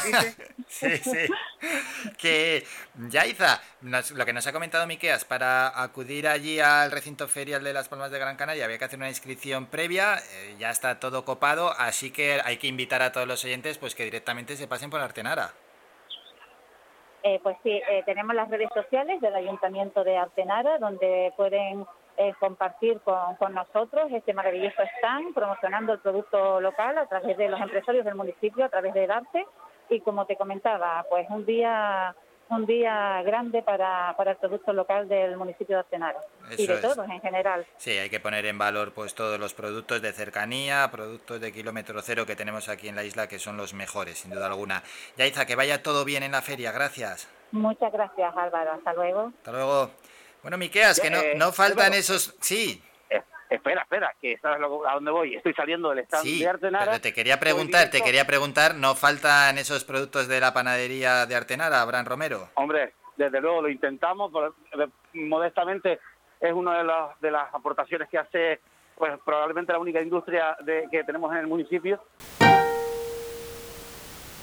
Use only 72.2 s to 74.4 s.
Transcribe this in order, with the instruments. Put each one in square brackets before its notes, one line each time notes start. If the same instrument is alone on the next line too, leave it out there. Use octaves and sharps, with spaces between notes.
[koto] A#4 G5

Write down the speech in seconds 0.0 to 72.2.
sí, sí. Que, Yaiza, lo que nos ha comentado Miqueas, para acudir allí al recinto ferial de Las Palmas de Gran Canaria había que hacer una inscripción previa, eh, ya está todo copado, así que hay que invitar a todos los oyentes pues que directamente se pasen por Artenara. Eh, pues sí, eh, tenemos las redes sociales del Ayuntamiento de Artenara, donde pueden eh, compartir con, nosotros este maravilloso stand, promocionando el producto local a través de los empresarios del municipio, a través de Darte. Y como te comentaba, pues un día un día grande para, para el producto local del municipio de Artenara y de todos en general. Sí, hay que poner en valor pues todos los productos de cercanía, productos de kilómetro cero que tenemos aquí en la isla que son los mejores, sin duda alguna. Yaiza, que vaya todo bien en la feria, gracias. Muchas gracias Álvaro, hasta luego. Hasta luego. Bueno, Miqueas, que no, eh, no faltan esos... Sí. Eh, espera, espera, que sabes a dónde voy. Estoy saliendo del stand de Artenara. Pero te quería preguntar, te quería preguntar, ¿no faltan esos productos de la panadería de Artenara, Abraham Romero? Hombre, desde luego lo intentamos, eh, modestamente es una de las, de las aportaciones que hace pues probablemente la única industria de, que tenemos en el municipio